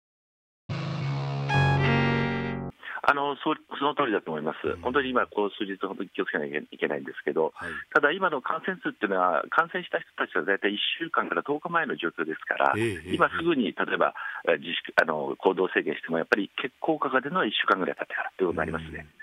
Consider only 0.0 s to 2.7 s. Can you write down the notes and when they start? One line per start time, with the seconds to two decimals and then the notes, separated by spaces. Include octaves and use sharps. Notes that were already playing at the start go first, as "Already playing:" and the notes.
0.70 C#3 E3
1.01 C#2 C#7
1.49 F#1 G#5 A5
1.80 A#3 G4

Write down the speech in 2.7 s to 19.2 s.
あのそその通りだと思います、うん、本当に今、こう数日、本当に気をつけなきゃいけないんですけど、はい、ただ、今の感染数っていうのは、感染した人たちは大体1週間から10日前の状況ですから、えー、今すぐに例えば 自粛あの行動制限しても、やっぱり結効果が出るのは1週間ぐらい経ってからということになりますね。